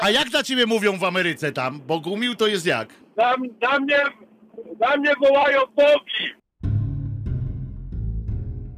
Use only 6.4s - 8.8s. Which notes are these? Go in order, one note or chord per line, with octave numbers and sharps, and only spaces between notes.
F#1 G#2
F2 B2
F1
A1
E1 G#2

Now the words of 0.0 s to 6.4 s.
A jak na ciebie mówią w Ameryce tam? Bogumił to jest jak? Na, na, mnie, na mnie wołają bogi.